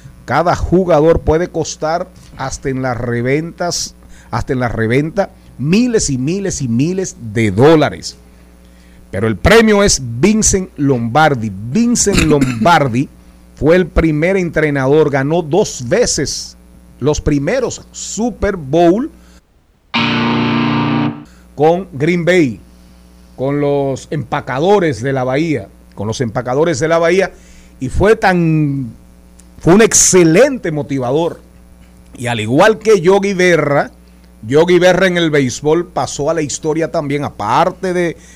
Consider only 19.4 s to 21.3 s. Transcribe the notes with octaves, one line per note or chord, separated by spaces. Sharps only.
A#2 D3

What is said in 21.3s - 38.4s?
con Green Bay, con los empacadores de la Bahía, con los empacadores de la Bahía, y fue tan, fue un excelente motivador. Y al igual que Yogi Berra, Yogi Berra en el béisbol pasó a la historia también, aparte de,